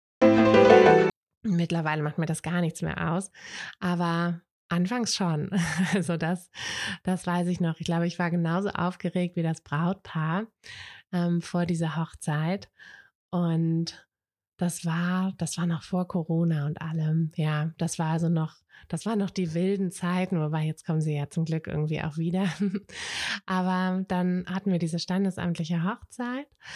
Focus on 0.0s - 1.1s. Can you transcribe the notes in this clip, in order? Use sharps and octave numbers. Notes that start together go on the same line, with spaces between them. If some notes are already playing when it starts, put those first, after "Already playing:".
A2 C4 E4
A2
C5
G3 G4 B4
B4
G3 F#4 A4
E3 F#4 A4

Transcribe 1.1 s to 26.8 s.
Mittlerweile macht mir das gar nichts mehr aus. Aber Anfangs schon. Also das, das weiß ich noch. Ich glaube, ich war genauso aufgeregt wie das Brautpaar ähm, vor dieser Hochzeit. Und das war, das war noch vor Corona und allem. Ja, das war also noch, das waren noch die wilden Zeiten, wobei jetzt kommen sie ja zum Glück irgendwie auch wieder. Aber dann hatten wir diese standesamtliche Hochzeit